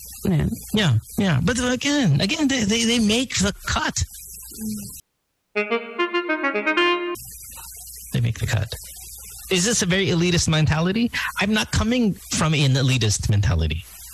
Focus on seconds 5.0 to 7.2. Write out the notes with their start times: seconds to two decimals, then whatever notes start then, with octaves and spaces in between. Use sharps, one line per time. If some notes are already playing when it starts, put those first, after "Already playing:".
5.56 G#3
5.71 A#3
5.99 F4
6.14 F4
6.29 D#4
6.43 C#4
6.54 G#3
6.66 D#4
6.77 F4